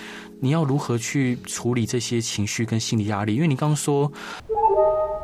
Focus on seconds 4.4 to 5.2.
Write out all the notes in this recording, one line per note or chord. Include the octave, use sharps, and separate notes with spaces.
A4
G#5
A5
G4
D#5